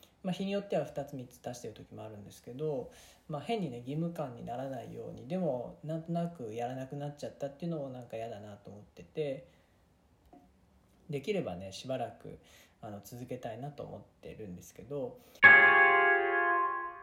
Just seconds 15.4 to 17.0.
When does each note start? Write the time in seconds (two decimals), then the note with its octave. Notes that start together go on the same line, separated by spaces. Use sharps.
15.44 F4 G4 G#4 C#5